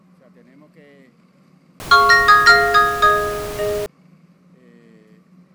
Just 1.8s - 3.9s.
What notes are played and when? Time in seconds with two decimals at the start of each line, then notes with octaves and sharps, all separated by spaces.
1.91 G#4 F5 C#6 F6
2.09 F6 A#6
2.28 D#6 G#6
2.46 G#4 F5 F6 A#6
2.74 D#6 G#6
3.02 G#4 D#5 D#6 G#6
3.59 G#4 D#5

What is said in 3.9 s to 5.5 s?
eh,